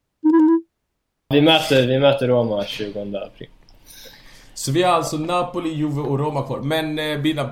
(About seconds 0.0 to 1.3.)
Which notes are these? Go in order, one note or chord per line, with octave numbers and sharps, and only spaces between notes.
D#4
E4
D#4
E4